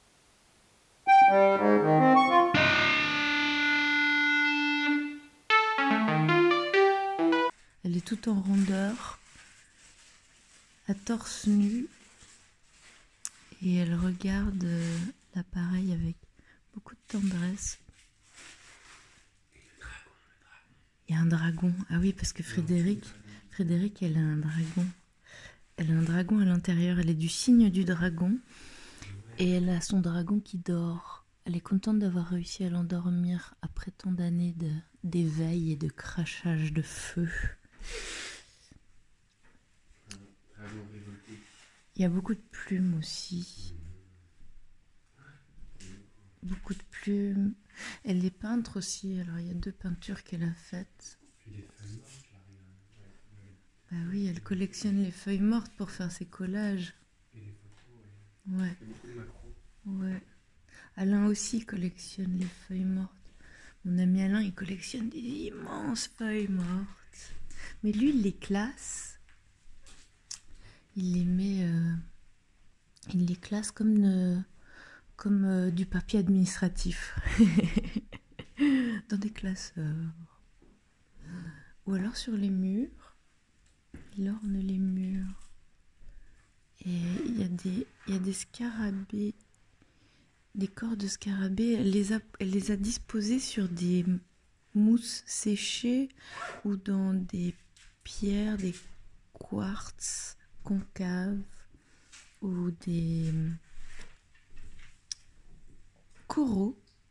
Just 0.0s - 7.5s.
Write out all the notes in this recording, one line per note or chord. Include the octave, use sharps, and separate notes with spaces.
G5
G3
G#2
D#3
C4
C#6
F4
D4 D#5
A4
C#4
A3
D#3
F4
D5
G4
E3
B4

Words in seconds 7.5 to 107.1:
Elle est toute en rondeur, à torse nu, et elle regarde euh, l'appareil avec beaucoup de tendresse. Il y a un dragon. Ah oui, parce que Frédéric, Frédéric, elle a un dragon. Elle a un dragon à l'intérieur. Elle est du signe du dragon. Et elle a son dragon qui dort. Elle est contente d'avoir réussi à l'endormir après tant d'années d'éveil et de crachage de feu. Il y a beaucoup de plumes aussi. Beaucoup de plumes. Elle est peintre aussi. Alors il y a deux peintures qu'elle a faites. Bah oui, elle collectionne les feuilles mortes pour faire ses collages. Et les photos, ouais. Ouais. Alain aussi collectionne les feuilles mortes. Mon ami Alain, il collectionne des immenses feuilles mortes. Mais lui, il les classe. Il les met. euh, il les classe comme, de- comme euh, du papier administratif. Dans des classeurs. Ou alors sur les murs. Il orne les murs. Et il y a des, il y a des scarabées, des corps de scarabées. Elle les a, elle les a disposés sur des mousses séchées ou dans des pierres, des quartz concaves ou des coraux.